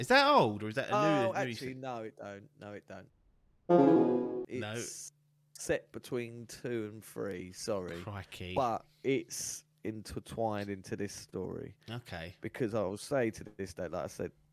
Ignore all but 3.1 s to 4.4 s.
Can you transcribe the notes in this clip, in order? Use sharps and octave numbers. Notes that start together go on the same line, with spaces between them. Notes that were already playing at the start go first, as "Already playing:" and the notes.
F3
C#3
E3
B2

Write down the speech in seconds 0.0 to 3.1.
Is that old or is that a Oh, new? new actually, no, it don't. No, it don't.